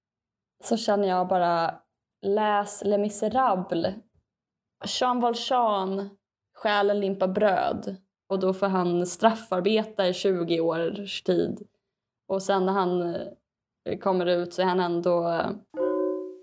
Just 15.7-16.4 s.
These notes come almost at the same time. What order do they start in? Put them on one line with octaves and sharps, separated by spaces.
D#4 C5 F#4 C#5